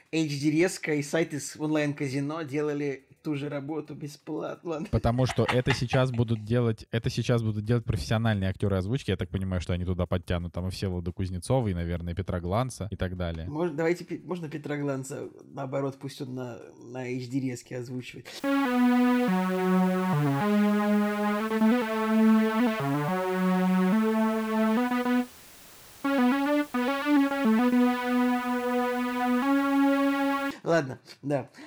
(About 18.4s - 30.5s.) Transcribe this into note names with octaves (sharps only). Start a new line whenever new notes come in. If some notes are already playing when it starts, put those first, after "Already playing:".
C#4
B3
F#3
D3
C#3
G#3
A3
A3
A3
B3
A3
B3
A3
C#3
D3
F#3
A3
B3
B3
B3
C#4
B3
C#4
D4
B3
C#4
D4
C#4
C#4
A3
B3
B3
C#4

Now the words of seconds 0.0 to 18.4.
HD резко и сайты с онлайн-казино делали ту же работу бесплатно. Потому что это сейчас будут делать, это сейчас будут делать профессиональные актеры озвучки. Я так понимаю, что они туда подтянут там и Всеволода Кузнецова, и, наверное, Петра Гланца и так далее. Может, давайте, можно Петра Гланца, наоборот, пусть он на, на HD резке озвучивает.